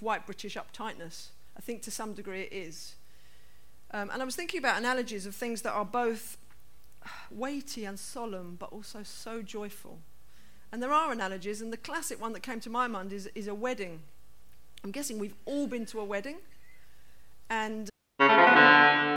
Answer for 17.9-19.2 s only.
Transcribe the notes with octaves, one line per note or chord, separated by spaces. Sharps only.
C#3
A3
F3
B3
D3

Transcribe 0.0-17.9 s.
white British uptightness. I think to some degree it is. Um, and I was thinking about analogies of things that are both weighty and solemn, but also so joyful. And there are analogies, and the classic one that came to my mind is, is a wedding. I'm guessing we've all been to a wedding. And